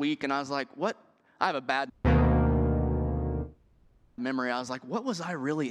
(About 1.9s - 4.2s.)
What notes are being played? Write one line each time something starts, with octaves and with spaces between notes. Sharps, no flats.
D2 B2 D#3 A#3